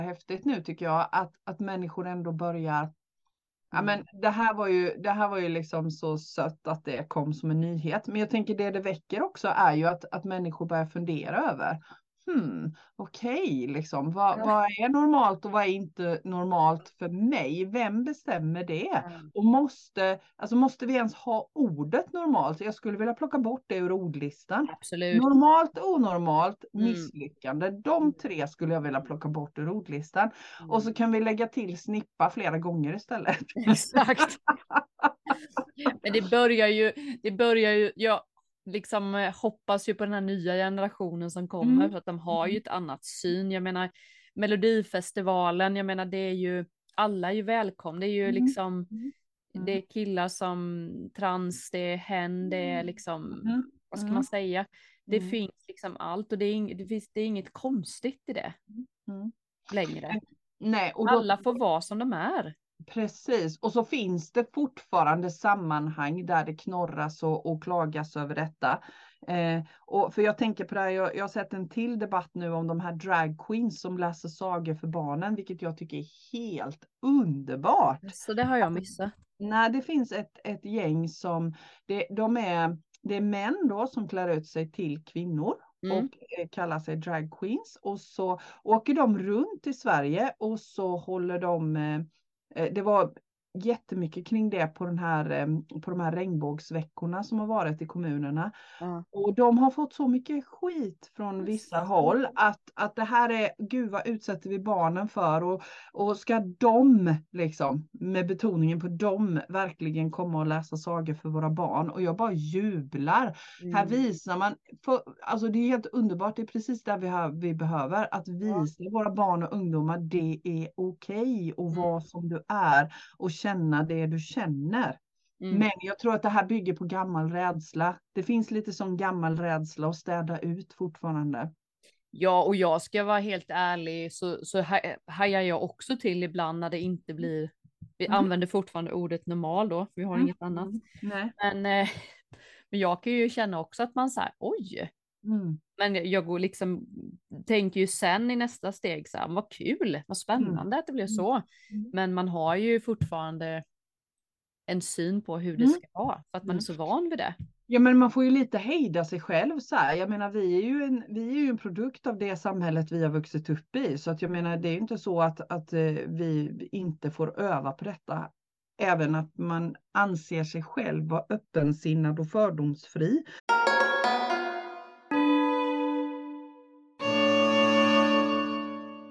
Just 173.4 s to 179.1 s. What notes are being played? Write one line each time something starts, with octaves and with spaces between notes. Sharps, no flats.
A#4
C#5
C#5
B3
F4
D4 B4
A2 D4 C#5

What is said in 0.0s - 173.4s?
häftigt nu tycker jag, att, att människor ändå börjar Ja, Mm. men det här var ju, det här var ju liksom så sött att det kom som en nyhet. Men jag tänker det det väcker också är ju att, att människor börjar fundera över. Hmm, okej, liksom. Vad, Ja. vad är normalt och vad är inte normalt för mig? Vem bestämmer det? Mm. Och måste, alltså måste vi ens ha ordet normalt? Jag skulle vilja plocka bort det ur ordlistan. Absolut. Normalt, onormalt, Mm. misslyckande. De tre skulle jag vilja plocka bort ur ordlistan. Och så kan vi lägga till snippa flera gånger istället. Exakt. Men det börjar ju, det börjar ju, jag liksom eh, hoppas ju på den här nya generationen som kommer Mm. för att de har ju ett annat syn. Jag menar Melodifestivalen, jag menar det är ju, alla är ju välkomna, det är ju Mm. liksom, Mm. det är killar som trans, det är hen, det är liksom, Mm. vad ska Mm. man säga, det Mm. finns liksom allt och det är, ing, det finns, det är inget konstigt i det. Mm. längre. Nej, och då, Alla får vara som de är. Precis, och så finns det fortfarande sammanhang där det knorras och, och klagas över detta. Eh, och för jag tänker på det här, jag, jag har sett en till debatt nu om de här drag queens som läser sagor för barnen, vilket jag tycker är helt underbart. Så det har jag missat. Nej, det finns ett, ett gäng som, det, de är, det är män då som klär ut sig till kvinnor Mm. och eh, kallar sig drag queens. Och så åker de runt i Sverige och så håller de, eh, Eh, det var jättemycket kring det på, den här, eh, på de här regnbågsveckorna som har varit i kommunerna. Ja. Och de har fått så mycket skit från vissa håll att, att det här är, gud vad utsätter vi barnen för och, och ska de, liksom, med betoningen på dem, verkligen komma och läsa sagor för våra barn? Och jag bara jublar. Här Mm. visar man, för, alltså det är helt underbart, det är precis det vi, har, vi behöver, att visa våra barn och ungdomar det är okej att Mm. vara som du är och känna det du känner. Mm. Men jag tror att det här bygger på gammal rädsla. Det finns lite som gammal rädsla att städa ut fortfarande. Ja, och jag ska vara helt ärlig så, så ha- hajar jag också till ibland när det inte blir, vi Mm. använder fortfarande ordet normal då, vi har Mm. inget annat. Nej. Men, eh, men jag kan ju känna också att man säger oj, Mm. men jag går liksom, tänker ju sen i nästa steg så här, vad kul, vad spännande att det blev så. Mm. Men man har ju fortfarande en syn på hur det Mm. ska vara, för att man är Mm. så van vid det. Ja men man får ju lite hejda sig själv så här. Jag menar vi är ju en, vi är ju en produkt av det samhället vi har vuxit upp i. Så att jag menar det är ju inte så att, att eh, vi inte får öva på detta. Även att man anser sig själv vara öppensinnad och fördomsfri.